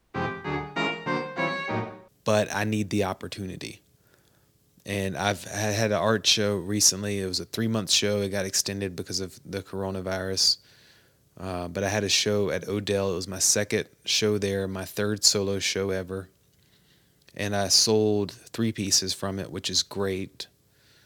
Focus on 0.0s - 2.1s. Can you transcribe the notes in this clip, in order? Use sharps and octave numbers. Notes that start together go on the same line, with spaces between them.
F2 C3 E3 G#3 G4
D2 D3 F#3 G#4
E3 G#3 C#4 F4 A#4
D3 F#3 A#3 C5
E3 G3 C4 F4 C#5
A2 F#3 A#3 D#4 G4